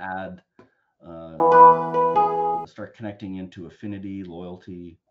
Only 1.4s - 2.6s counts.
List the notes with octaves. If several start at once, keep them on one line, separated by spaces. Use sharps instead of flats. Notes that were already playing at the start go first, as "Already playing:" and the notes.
Already playing: E3 B3
B4
B4
G#4